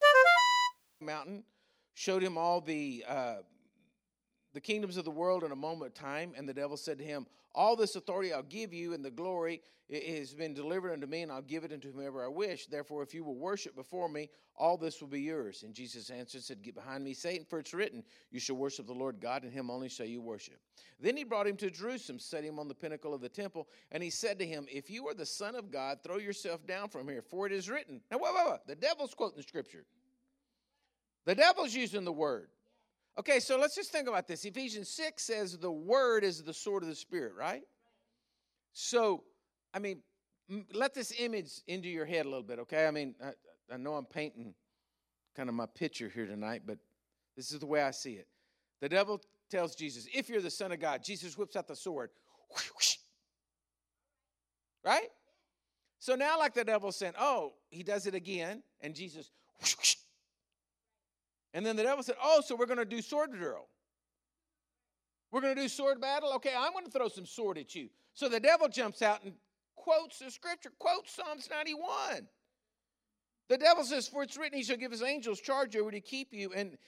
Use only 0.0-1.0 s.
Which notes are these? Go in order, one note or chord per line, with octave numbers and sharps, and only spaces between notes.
D5
C5
F5
B5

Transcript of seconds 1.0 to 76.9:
mountain, showed him all the uh, the kingdoms of the world in a moment of time. And the devil said to him, All this authority I'll give you, and the glory has been delivered unto me, and I'll give it unto whomever I wish. Therefore, if you will worship before me, all this will be yours. And Jesus answered, and said, Get behind me, Satan, for it's written, You shall worship the Lord God, and him only shall you worship. Then he brought him to Jerusalem, set him on the pinnacle of the temple, and he said to him, If you are the Son of God, throw yourself down from here, for it is written. Now, wait, wait, wait. The devil's quoting the scripture. The devil's using the word. Okay, so let's just think about this. Ephesians 6 says the word is the sword of the spirit, right? So, I mean, let this image into your head a little bit, okay? I mean, I, I know I'm painting kind of my picture here tonight, but this is the way I see it. The devil tells Jesus, if you're the Son of God, Jesus whips out the sword. Right? So now, like the devil's saying, oh, he does it again, and Jesus and then the devil said, Oh, so we're going to do sword drill. We're going to do sword battle? Okay, I'm going to throw some sword at you. So the devil jumps out and quotes the scripture, quotes Psalms 91. The devil says, For it's written, He shall give His angels charge over to keep you, and